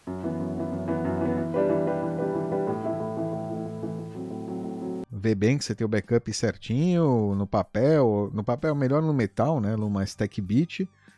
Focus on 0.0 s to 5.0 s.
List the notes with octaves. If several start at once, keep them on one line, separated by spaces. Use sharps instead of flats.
F#2
E3 B3
F#2
E3 B3
F#2
E3 B3
F#2
E3 B3
E3
G3 D4 G4 B4
E3
G3 D4 G4 B4
E3
G3 D4 G4 B4
E3
G3 D4 G4 B4
A2
E3 A3 E4
A2
E3 A3 E4
A2
E3 A3 E4
A2
E3 A3 E4
A2
F#3 C4
A2
F#3 C4
A2
F#3 C4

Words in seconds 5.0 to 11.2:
Ver bem que você tem o backup certinho no papel, no papel melhor no metal, né? Numa stack bit